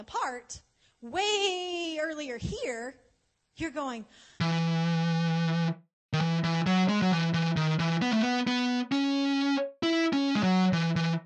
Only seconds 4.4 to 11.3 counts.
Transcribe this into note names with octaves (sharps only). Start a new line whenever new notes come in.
E3
D#3
E3
E3
F#3
G#3
F#3
E3
E3
D#3
E3
B3
A3
B3
B3
C#4
E4
C#4
G#3
F#3
E3
E3